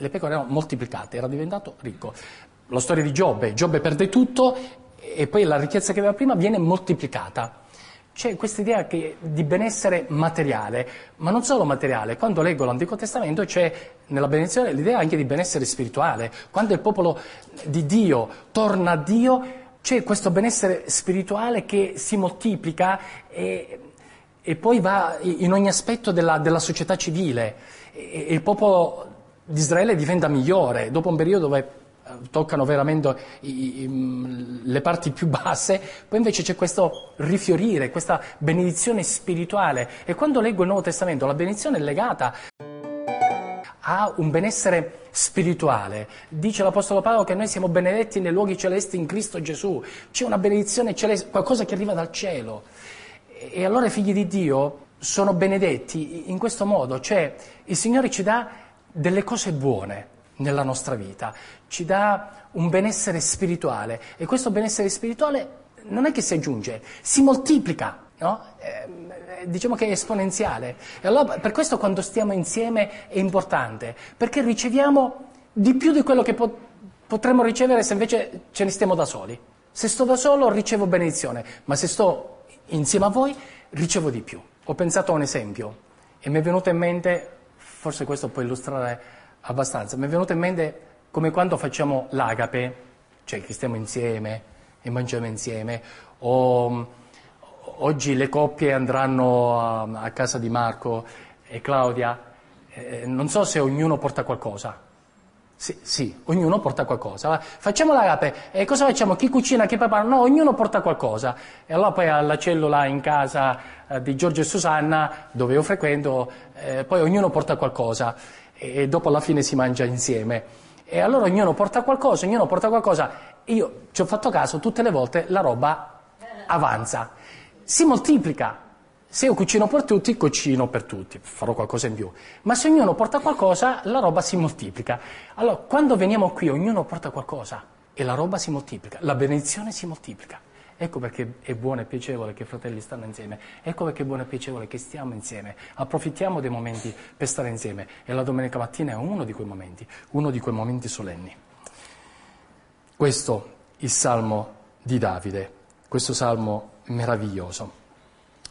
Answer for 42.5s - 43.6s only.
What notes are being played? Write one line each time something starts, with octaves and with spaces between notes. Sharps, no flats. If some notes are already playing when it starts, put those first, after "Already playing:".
D3
D4
B3 G5
F#5
F#3 G5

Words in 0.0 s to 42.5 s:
Le pecore erano moltiplicate, era diventato ricco. La storia di Giobbe, Giobbe perde tutto e poi la ricchezza che aveva prima viene moltiplicata. C'è questa idea di benessere materiale, ma non solo materiale. Quando leggo l'Antico Testamento c'è nella benedizione l'idea anche di benessere spirituale. Quando il popolo di Dio torna a Dio, c'è questo benessere spirituale che si moltiplica e e poi va in ogni aspetto della, della società civile e, il popolo di Israele diventa migliore dopo un periodo dove eh, toccano veramente i, i, le parti più basse, poi invece c'è questo rifiorire, questa benedizione spirituale. E quando leggo il Nuovo Testamento, la benedizione è legata